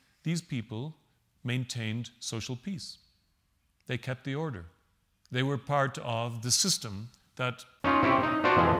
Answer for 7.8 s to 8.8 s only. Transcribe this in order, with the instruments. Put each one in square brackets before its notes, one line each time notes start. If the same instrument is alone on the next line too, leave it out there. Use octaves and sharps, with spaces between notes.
[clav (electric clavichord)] C#4 D#4 F4
C4 C#4 E4 G4
D#4
D4 F4 F#4 C5 D5
F2 E3 F3 G#3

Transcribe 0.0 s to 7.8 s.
these people maintained social peace. They kept the order. They were part of the system that